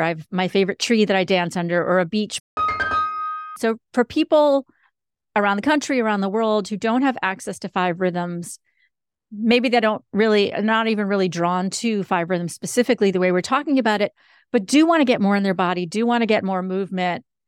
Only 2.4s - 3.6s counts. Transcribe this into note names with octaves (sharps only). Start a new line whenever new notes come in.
D#6
C7
G6
D#6